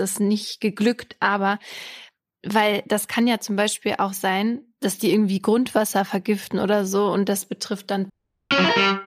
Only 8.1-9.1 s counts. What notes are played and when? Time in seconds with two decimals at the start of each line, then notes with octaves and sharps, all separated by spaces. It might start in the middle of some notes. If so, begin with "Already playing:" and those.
8.52 C#4
8.58 F#3
8.64 E4
8.70 A#4
8.76 G3